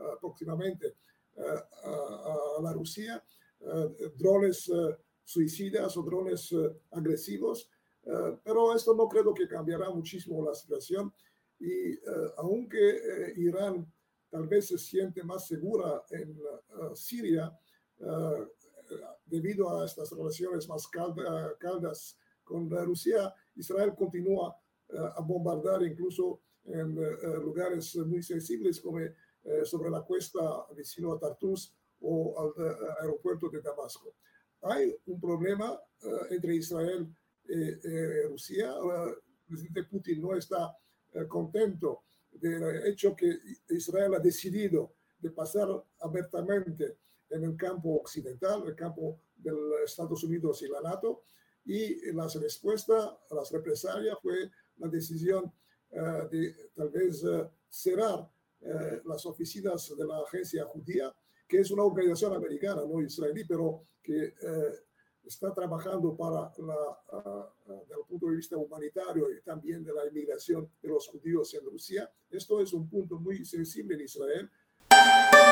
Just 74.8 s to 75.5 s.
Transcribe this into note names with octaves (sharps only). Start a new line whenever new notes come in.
G5
D5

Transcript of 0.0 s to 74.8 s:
próximamente a, la Rusia. drones suicidas o drones eh, agresivos, eh, pero esto no creo que cambiará muchísimo la situación y eh, aunque Irán tal vez se siente más segura en Siria debido a estas relaciones más caldas con Rusia, Israel continúa a bombardear incluso en lugares muy sensibles como sobre la cuesta vecino a Tartus o al aeropuerto de Damasco hay un problema eh, entre Israel y eh, eh, Rusia. el presidente Putin no está contento del hecho que Israel ha decidido de pasar abiertamente en el campo occidental, el campo de Estados Unidos y la NATO, y la respuesta a las represalias fue la decisión de tal vez cerrar las oficinas de la agencia judía que es una organización americana, no israelí, pero que está trabajando para la, desde el punto de vista humanitario y también de la inmigración de los judíos en Rusia. Esto es un punto muy sensible en Israel.